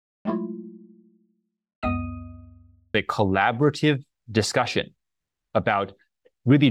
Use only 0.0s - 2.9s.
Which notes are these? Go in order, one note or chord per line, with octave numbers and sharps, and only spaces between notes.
F#3 G#3 A3 E4 F4
C#2 F#2 B3 D#5 D#6 D#7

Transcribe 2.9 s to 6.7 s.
a collaborative discussion about really